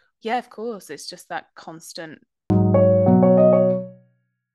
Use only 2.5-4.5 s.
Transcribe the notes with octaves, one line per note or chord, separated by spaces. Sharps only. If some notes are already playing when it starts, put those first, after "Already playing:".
Already playing: G#2 F#3 D#5
C#5
B2 F#3
C#5
D#5
C#5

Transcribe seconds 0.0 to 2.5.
yeah, of course. It's just that constant